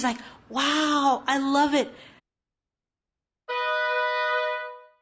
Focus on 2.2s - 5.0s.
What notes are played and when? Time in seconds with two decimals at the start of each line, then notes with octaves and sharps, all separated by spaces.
3.49 B4 D#5